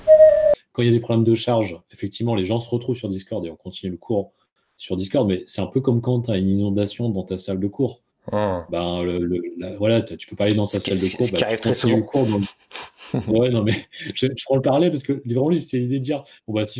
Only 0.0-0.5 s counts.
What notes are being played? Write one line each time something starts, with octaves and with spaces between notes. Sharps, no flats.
D#5
D#5
D5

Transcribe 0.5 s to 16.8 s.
quand il y a des problèmes de charge, effectivement, les gens se retrouvent sur Discord et on continue le cours sur Discord, mais c'est un peu comme quand tu as une inondation dans ta salle de cours. Ah. Ben, le, voilà, tu peux pas aller dans ta salle de cours, ben, tu continues le cours dans, ouais, non, mais je, je, prends le parallèle parce que vraiment, c'est l'idée de dire bon, bah, si